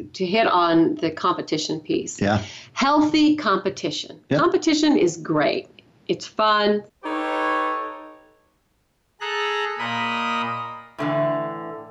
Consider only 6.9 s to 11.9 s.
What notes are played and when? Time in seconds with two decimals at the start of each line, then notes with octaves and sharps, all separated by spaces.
7.04 D#4 G4 A4 B4 C#5
9.21 G#4 A4 A#5 F#6
9.78 A#2 A#4 D#5 B5 D#6
10.98 A2 D3 E3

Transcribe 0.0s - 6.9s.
to hit on the competition piece. Yeah. Healthy competition. Yeah. Competition is great. It's fun.